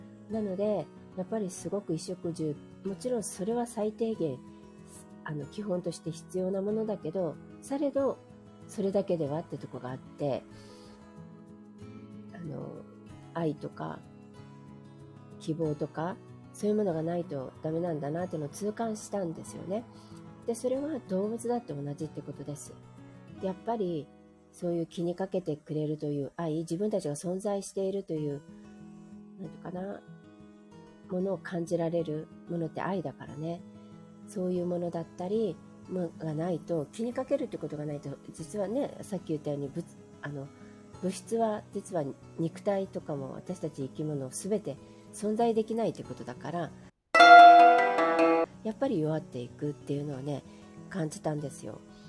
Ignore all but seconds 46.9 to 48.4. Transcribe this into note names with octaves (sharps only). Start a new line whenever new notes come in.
E5
E3 F5
E3
B3
G3
E3
E3